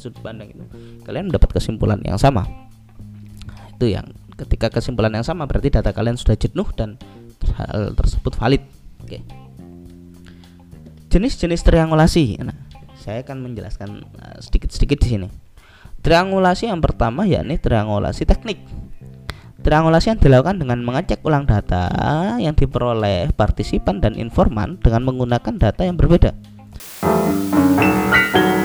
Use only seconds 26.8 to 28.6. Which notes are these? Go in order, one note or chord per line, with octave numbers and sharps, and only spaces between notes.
E2 F3 G3 A3
G2
F#2 D3 C#4
D#1 B1 E7
F6 F#6 A#6 B6 C#7 F7
D#1 D#2 F#3 F#4 G#6 G7